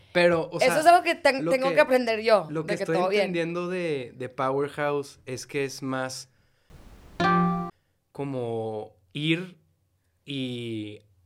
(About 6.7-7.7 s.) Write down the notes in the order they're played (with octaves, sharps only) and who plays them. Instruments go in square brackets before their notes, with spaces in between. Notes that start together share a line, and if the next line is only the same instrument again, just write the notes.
[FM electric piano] F3 [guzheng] F4 G4